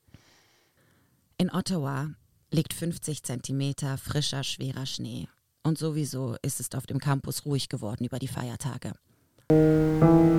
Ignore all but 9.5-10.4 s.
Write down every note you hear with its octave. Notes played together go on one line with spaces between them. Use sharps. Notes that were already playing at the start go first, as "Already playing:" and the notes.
Already playing: D#3
E3